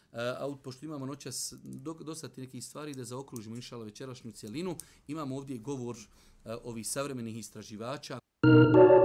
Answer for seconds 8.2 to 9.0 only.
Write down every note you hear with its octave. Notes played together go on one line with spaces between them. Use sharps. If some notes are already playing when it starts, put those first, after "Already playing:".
B2 D#4 A#4 F6
F#4 C#5 D5 A5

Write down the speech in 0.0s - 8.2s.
uh, pošto imamo noćas dosta nekih stvari da zaokružimo inšala večerašnju cijelinu, imamo ovdje govor uh, ovih savremenih istraživača